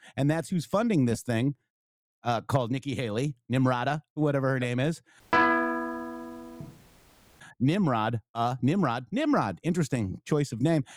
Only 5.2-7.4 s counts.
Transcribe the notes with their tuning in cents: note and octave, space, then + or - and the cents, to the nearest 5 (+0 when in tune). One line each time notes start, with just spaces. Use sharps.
B3 -15 E4 +10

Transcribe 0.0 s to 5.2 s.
And that's who's funding this thing uh, called Nikki Haley, Nimrata, whatever her name is.